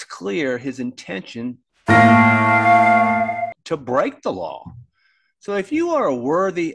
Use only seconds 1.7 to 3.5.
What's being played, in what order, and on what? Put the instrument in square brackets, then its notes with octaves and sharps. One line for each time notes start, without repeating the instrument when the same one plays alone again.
[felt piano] A2 A#3 A#6 [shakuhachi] F5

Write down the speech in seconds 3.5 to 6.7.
to break the law. So, if you are a worthy